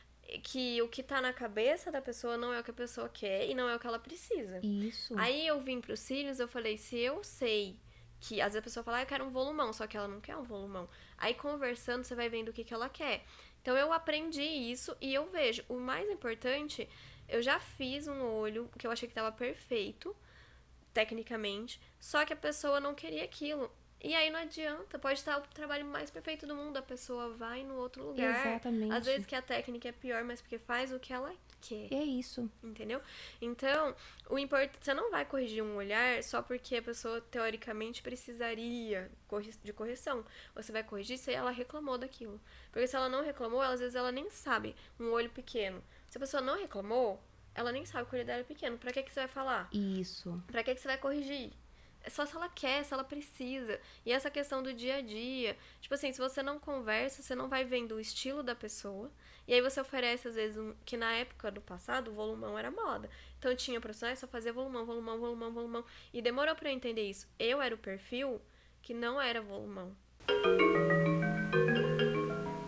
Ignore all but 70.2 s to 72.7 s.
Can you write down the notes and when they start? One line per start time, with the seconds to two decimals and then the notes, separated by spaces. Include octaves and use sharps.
70.28 C#4 G#4 B4
70.44 F#3 F#4 A#4
70.59 D#4 E4 G#4
70.75 E3
70.90 E3
71.06 D#4
71.22 G#3
71.37 G#3
71.53 D#3 F#4 A#4
71.68 A#3
71.75 G#4 B4
71.84 D#3
71.99 A#3 G#4 B4
72.15 D#4
72.30 F#3
72.46 C#4